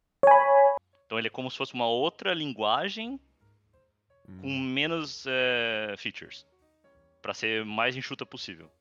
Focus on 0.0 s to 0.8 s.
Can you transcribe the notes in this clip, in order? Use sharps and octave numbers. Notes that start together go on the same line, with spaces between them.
C#5 G#5 B5